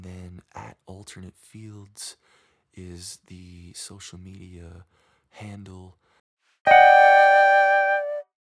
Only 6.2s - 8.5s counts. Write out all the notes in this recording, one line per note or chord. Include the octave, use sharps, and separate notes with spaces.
D5 D#5 F#5 G5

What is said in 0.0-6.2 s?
then at Alternate Fields is the social media handle